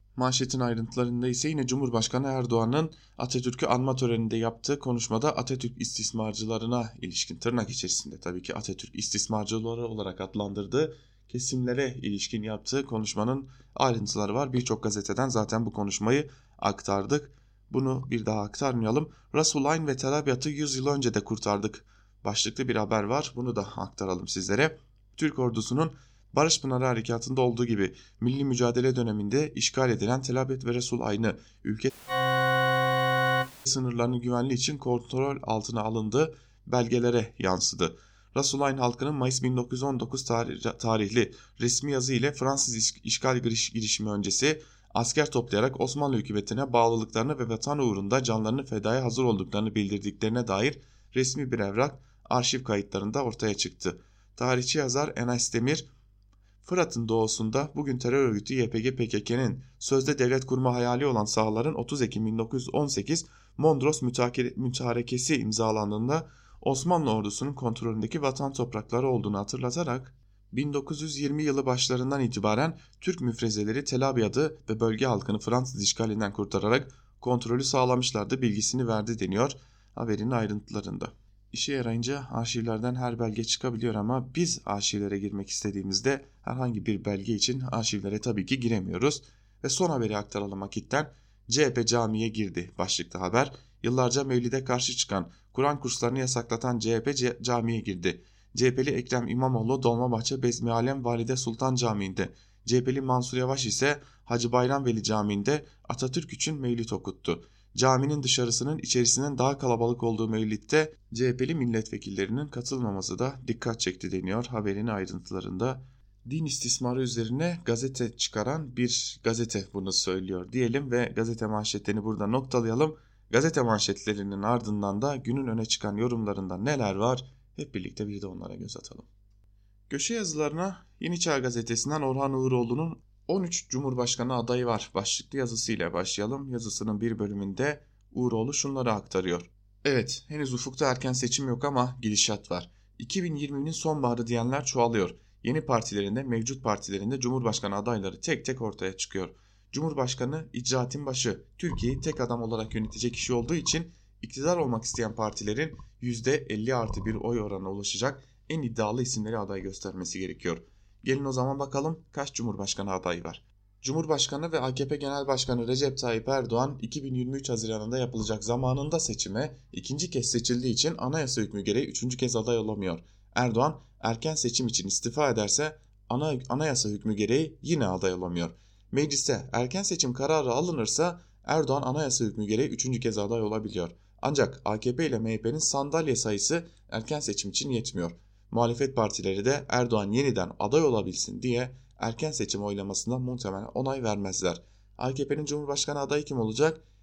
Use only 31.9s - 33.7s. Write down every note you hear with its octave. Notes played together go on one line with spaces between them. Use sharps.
C3 C5 F#5 C#6 F#6 A#6